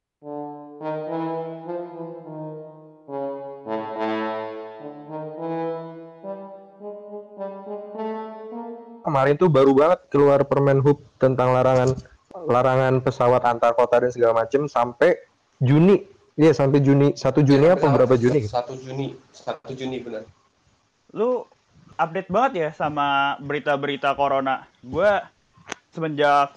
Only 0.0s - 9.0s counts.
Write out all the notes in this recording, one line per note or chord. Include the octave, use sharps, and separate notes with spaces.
D3
D#3
E3
F3
E3
D#3
C#3
A2
A2
D3
D#3
E3
G3
G#3
G#3
G3
G#3
A3
A#3